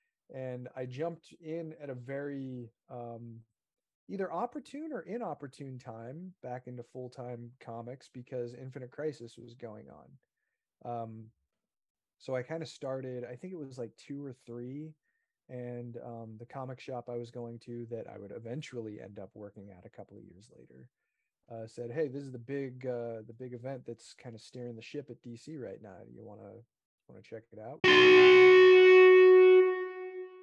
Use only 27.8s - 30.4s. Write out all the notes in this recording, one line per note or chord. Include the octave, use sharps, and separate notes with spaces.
F#4 C6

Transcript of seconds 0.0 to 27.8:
and I jumped in at a very um, either opportune or inopportune time back into full time comics because Infinite Crisis was going on. Um, so I kind of started, I think it was like two or three. And um, the comic shop I was going to that I would eventually end up working at a couple of years later uh, said, "Hey, this is the big uh, the big event that's kind of steering the ship at DC right now. You want to want to check it out?